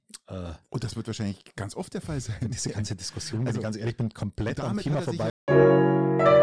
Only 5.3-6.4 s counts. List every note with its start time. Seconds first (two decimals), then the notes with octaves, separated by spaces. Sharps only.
5.48 C#3 F#3 C#4 E4 A#4 C#5
6.19 E5
6.26 D5